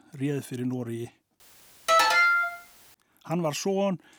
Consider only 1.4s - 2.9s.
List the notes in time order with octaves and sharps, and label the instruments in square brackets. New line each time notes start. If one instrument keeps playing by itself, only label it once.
[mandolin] E5
A5
F5